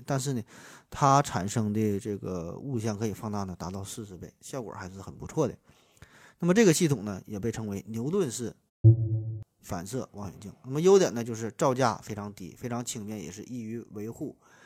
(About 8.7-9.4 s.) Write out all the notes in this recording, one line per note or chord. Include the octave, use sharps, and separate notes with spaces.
A2